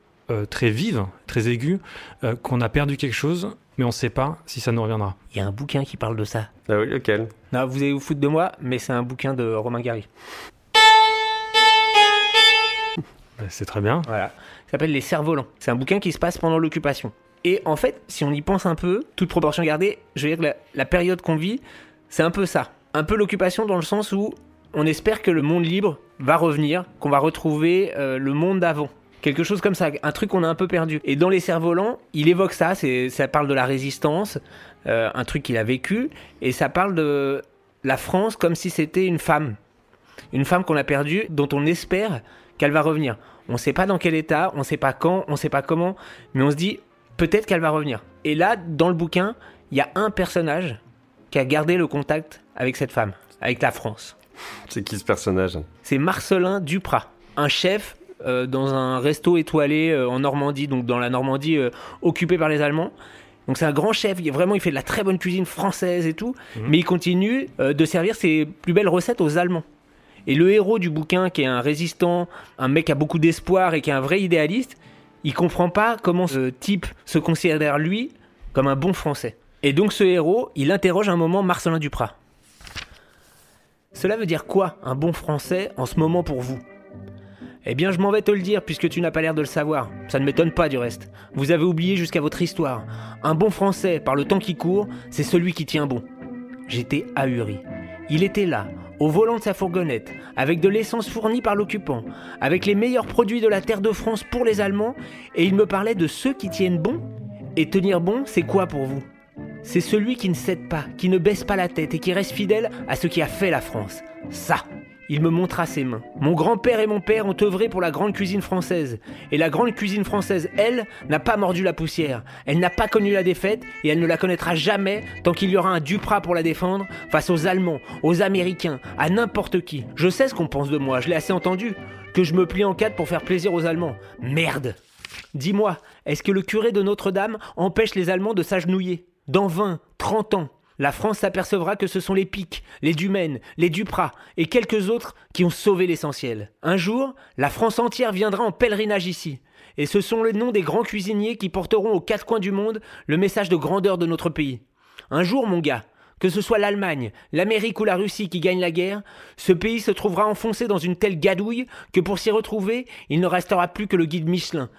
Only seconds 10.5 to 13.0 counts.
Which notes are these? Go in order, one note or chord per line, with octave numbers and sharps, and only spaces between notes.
A4
A4
G#4
A4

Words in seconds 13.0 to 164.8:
Ben, c'est très bien. Voilà. Ça s'appelle Les Cerfs-Volants. C'est un bouquin qui se passe pendant l'occupation. Et en fait, si on y pense un peu, toute proportion gardée, je veux dire que la, la période qu'on vit, c'est un peu ça. Un peu l'occupation dans le sens où on espère que le monde libre va revenir, qu'on va retrouver euh, le monde d'avant. Quelque chose comme ça, un truc qu'on a un peu perdu. Et dans Les Cerfs-Volants, il évoque ça, ça parle de la résistance, euh, un truc qu'il a vécu, et ça parle de la France comme si c'était une femme. Une femme qu'on a perdue, dont on espère qu'elle va revenir. On ne sait pas dans quel état, on ne sait pas quand, on ne sait pas comment, mais on se dit peut-être qu'elle va revenir. Et là, dans le bouquin, il y a un personnage qui a gardé le contact avec cette femme, avec la France. C'est qui ce personnage C'est Marcelin Duprat, un chef euh, dans un resto étoilé euh, en Normandie, donc dans la Normandie euh, occupée par les Allemands. Donc c'est un grand chef, il, vraiment il fait de la très bonne cuisine française et tout, mais il continue de servir ses plus belles recettes aux Allemands. Et le héros du bouquin, qui est un résistant, un mec qui a beaucoup d'espoir et qui est un vrai idéaliste, il comprend pas comment ce type se considère lui comme un bon Français. Et donc ce héros, il interroge un moment Marcelin Duprat. Cela veut dire quoi, un bon Français, en ce moment pour vous? Eh bien, je m'en vais te le dire, puisque tu n'as pas l'air de le savoir. Ça ne m'étonne pas du reste. Vous avez oublié jusqu'à votre histoire. Un bon Français, par le temps qui court, c'est celui qui tient bon. J'étais ahuri. Il était là, au volant de sa fourgonnette, avec de l'essence fournie par l'occupant, avec les meilleurs produits de la terre de France pour les Allemands, et il me parlait de ceux qui tiennent bon. Et tenir bon, c'est quoi pour vous? C'est celui qui ne cède pas, qui ne baisse pas la tête et qui reste fidèle à ce qui a fait la France. Ça il me montra ses mains. Mon grand-père et mon père ont œuvré pour la grande cuisine française. Et la grande cuisine française, elle, n'a pas mordu la poussière. Elle n'a pas connu la défaite et elle ne la connaîtra jamais tant qu'il y aura un Duprat pour la défendre face aux Allemands, aux Américains, à n'importe qui. Je sais ce qu'on pense de moi, je l'ai assez entendu. Que je me plie en quatre pour faire plaisir aux Allemands. Merde Dis-moi, est-ce que le curé de Notre-Dame empêche les Allemands de s'agenouiller? Dans 20, 30 ans, la France s'apercevra que ce sont les Pics, les Dumaine, les Duprat et quelques autres qui ont sauvé l'essentiel. Un jour, la France entière viendra en pèlerinage ici. Et ce sont les noms des grands cuisiniers qui porteront aux quatre coins du monde le message de grandeur de notre pays. Un jour, mon gars, que ce soit l'Allemagne, l'Amérique ou la Russie qui gagnent la guerre, ce pays se trouvera enfoncé dans une telle gadouille que pour s'y retrouver, il ne restera plus que le guide Michelin.